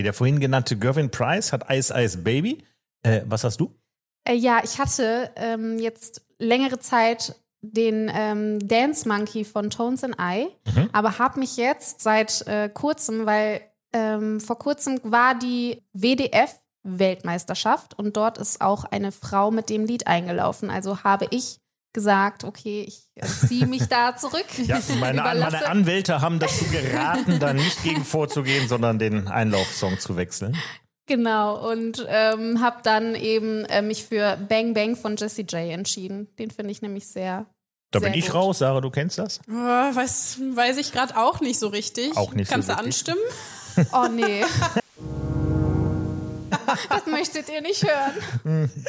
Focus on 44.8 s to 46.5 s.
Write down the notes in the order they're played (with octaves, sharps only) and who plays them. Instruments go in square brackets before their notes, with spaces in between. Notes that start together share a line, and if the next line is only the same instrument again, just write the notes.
[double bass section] F#1 C#2 B2 D#3